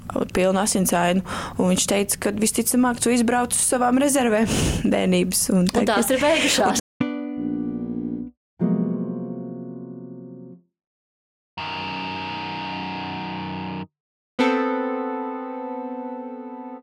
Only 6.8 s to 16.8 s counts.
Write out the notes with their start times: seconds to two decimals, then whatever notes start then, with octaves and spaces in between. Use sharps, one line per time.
7.01 B3 D4 D5
7.37 A#1
8.59 C3 F3 F#3 G#3 A#3 B3
11.58 F#2 D#3
14.39 B3 C4 A4